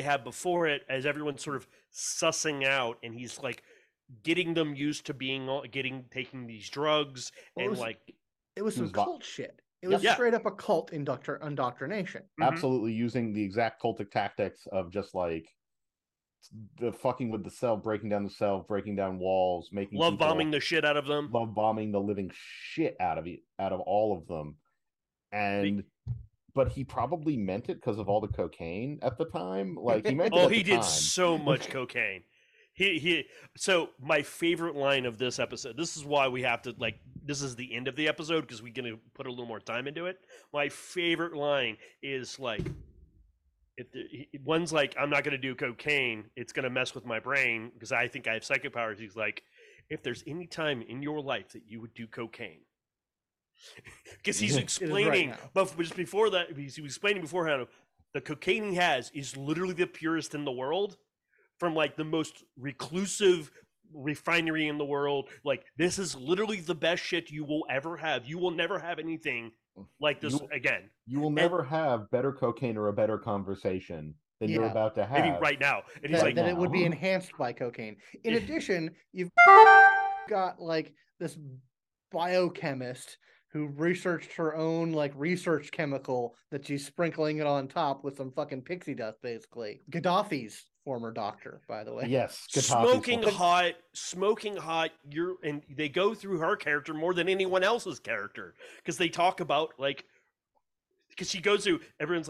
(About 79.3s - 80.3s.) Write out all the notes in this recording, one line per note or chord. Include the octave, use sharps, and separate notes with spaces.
F5
G4
A4
G5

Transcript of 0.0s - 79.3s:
had before it, as everyone's sort of sussing out, and he's like getting them used to being all- getting taking these drugs, Well, it and was- like It was some was vi- cult shit. It was Yeah. straight up a cult indoctr- indoctrination. Mhm. absolutely using the exact cultic tactics of just like the fucking with the cell, breaking down the cell, breaking down walls, making love bombing the shit out of them. love bombing the living shit out of it out of all of them and but he probably meant it because of all the cocaine at the time like he meant Oh, he did time. so much cocaine. He he. So my favorite line of this episode. This is why we have to like. This is the end of the episode because we're gonna put a little more time into it. My favorite line is like, if the, he- one's like, "I'm not gonna do cocaine. It's gonna mess with my brain because I think I have psychic powers." He's like, "If there's any time in your life that you would do cocaine." Because he's is right explaining, but just before that, he was explaining beforehand the cocaine he has is literally the purest in the world from like the most reclusive refinery in the world like this is literally the best shit you will ever have you will never have anything like this You- again. you will never have better cocaine or a better conversation than you're about to have. maybe right now. And he's that, like that it would be enhanced by cocaine. In addition, you've